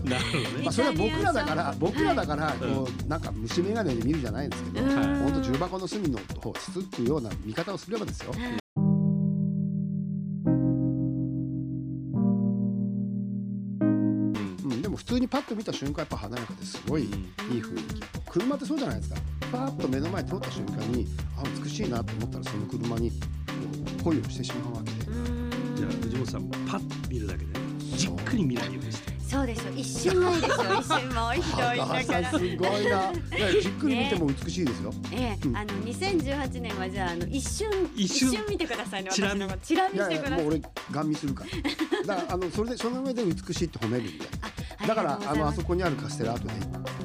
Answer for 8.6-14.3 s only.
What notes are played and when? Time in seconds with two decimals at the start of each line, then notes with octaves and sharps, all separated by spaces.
8.76 G#2 D#3 G3
10.45 C2 C3 F3 C4 D#4
12.14 A#2 G3 A#3
13.81 A#2 G#3 C4 D#4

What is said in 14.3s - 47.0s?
うん、でも普通にパッと見た瞬間やっぱ華やかですごいいい雰囲気。車ってそうじゃないですか。パーッと目の前通った瞬間にあ美しいなと思ったらその車に恋をしてしまうわけで。じゃあ藤本さんパッと見るだけでじっくり見ないようにして。そうですよ。一瞬ないですよ。一瞬もう一人だから。すごいな。じっくり見ても美しいですよ、ね、ええ、あの2018年はじゃああの一瞬一瞬。見てくださいね私のこと。チラ見。してください。もう俺ガン見するから。だからあのそれでその上で美しいって褒めるみたいな。だからあのあそこにあるカステラ後で